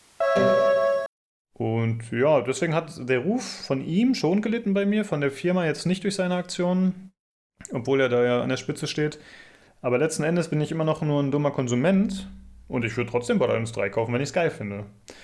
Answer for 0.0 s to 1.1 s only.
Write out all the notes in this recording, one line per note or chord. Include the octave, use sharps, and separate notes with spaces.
C#5 E5
B2 G3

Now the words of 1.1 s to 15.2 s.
Und ja, deswegen hat der Ruf von ihm schon gelitten bei mir, von der Firma jetzt nicht durch seine Aktionen, obwohl er da ja an der Spitze steht. Aber letzten Endes bin ich immer noch nur ein dummer Konsument und ich würde trotzdem Borderlands 3 kaufen, wenn ich es geil finde.